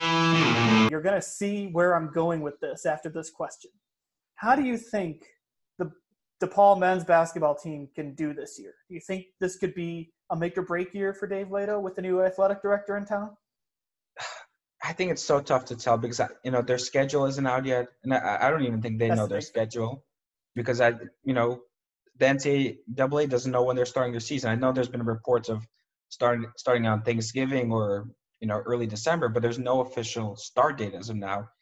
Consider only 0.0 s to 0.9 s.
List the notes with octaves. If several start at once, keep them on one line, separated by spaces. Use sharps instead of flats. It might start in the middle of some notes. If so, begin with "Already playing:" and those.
Already playing: E3
E3
A#2
A#2
A2